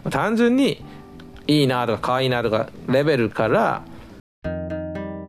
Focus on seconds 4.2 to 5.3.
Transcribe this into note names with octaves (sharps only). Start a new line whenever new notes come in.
F2 D#3
D#3
G3